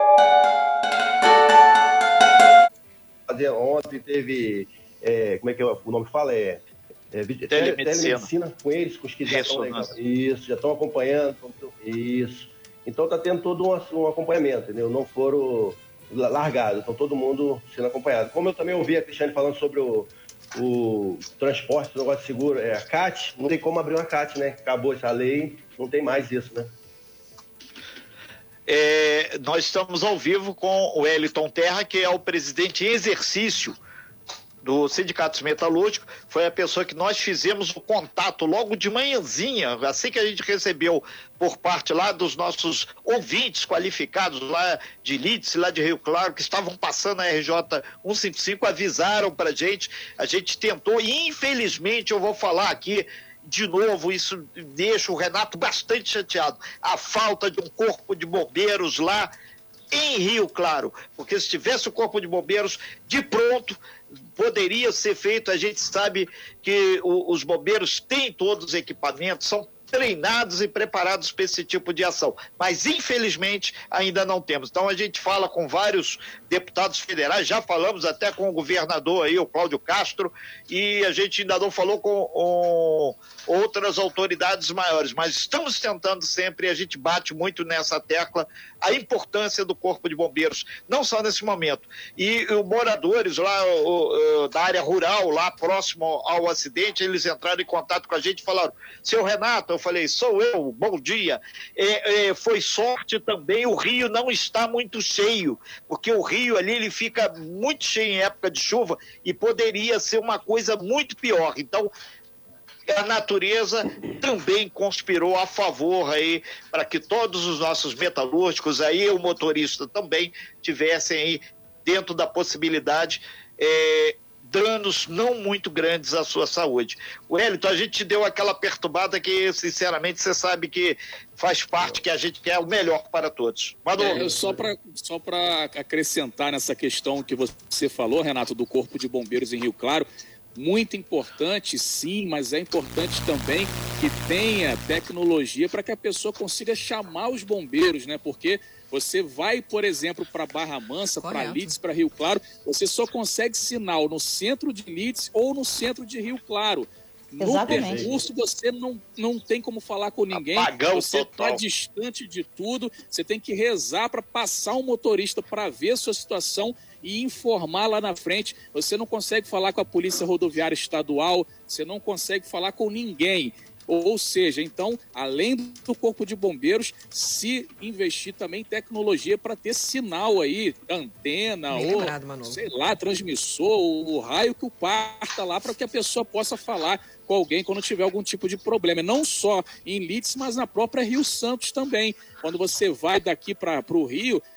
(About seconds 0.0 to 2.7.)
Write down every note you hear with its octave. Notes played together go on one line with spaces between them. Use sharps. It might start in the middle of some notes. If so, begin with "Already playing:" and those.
Already playing: G#4 D5
F#5
F5
F#5
F5
F#5
F#4 A4 D5 F#5
F#5 A5
F#5
F5
F#5
F5